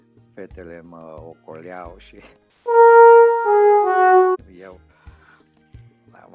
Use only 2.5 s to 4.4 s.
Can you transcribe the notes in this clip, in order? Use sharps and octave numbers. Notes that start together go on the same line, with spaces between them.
A#4
G#4
F#4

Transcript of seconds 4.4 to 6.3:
eu am